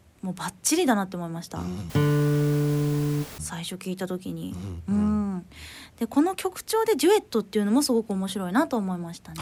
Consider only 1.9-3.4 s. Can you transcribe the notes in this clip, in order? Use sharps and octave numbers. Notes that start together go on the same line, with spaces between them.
D3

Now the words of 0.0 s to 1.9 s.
もうバッチリだなって思いました、うん。